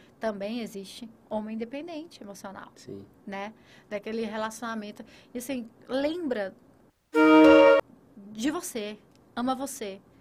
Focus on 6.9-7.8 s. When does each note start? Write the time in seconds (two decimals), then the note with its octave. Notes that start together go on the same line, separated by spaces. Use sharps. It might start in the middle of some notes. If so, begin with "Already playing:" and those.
7.14 D#4 A#4
7.44 C#5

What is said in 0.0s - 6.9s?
também existe homem independente emocional. Sim. Né? Daquele relacionamento. E assim, lembra